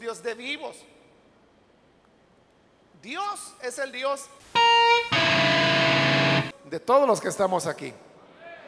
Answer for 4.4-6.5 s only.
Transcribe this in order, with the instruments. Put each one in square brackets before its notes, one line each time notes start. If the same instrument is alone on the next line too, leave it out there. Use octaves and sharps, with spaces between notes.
[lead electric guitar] A#4
C#3 E4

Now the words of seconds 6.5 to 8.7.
de todos los que estamos aquí.